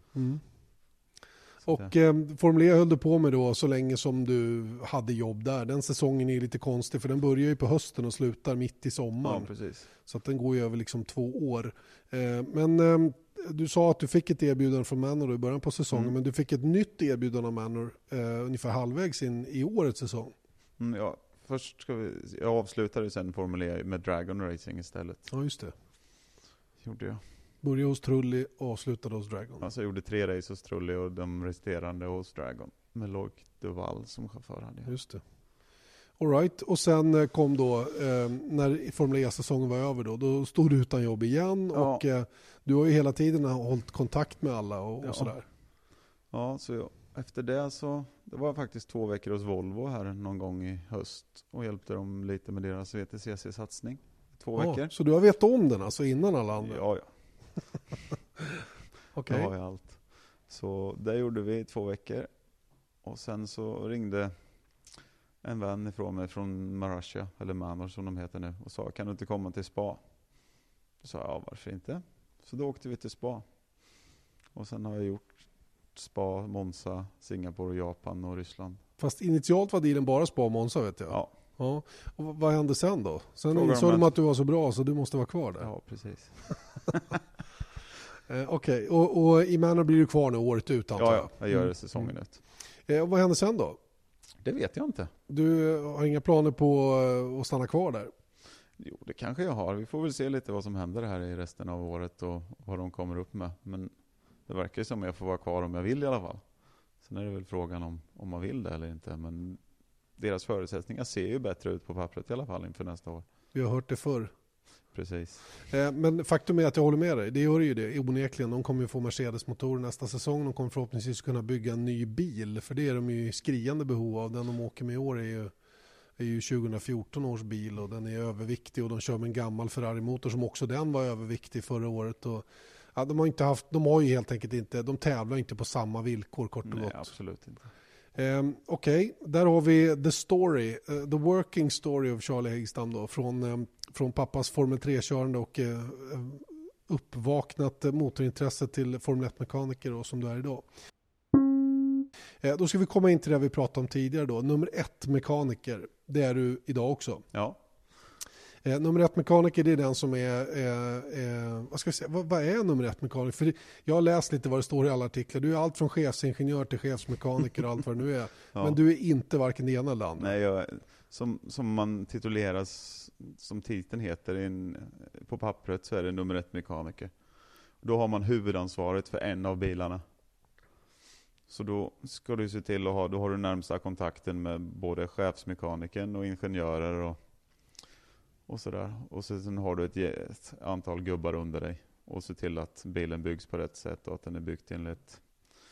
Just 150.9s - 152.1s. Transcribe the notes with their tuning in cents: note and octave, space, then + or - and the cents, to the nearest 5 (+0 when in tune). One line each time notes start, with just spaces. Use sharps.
C#4 -40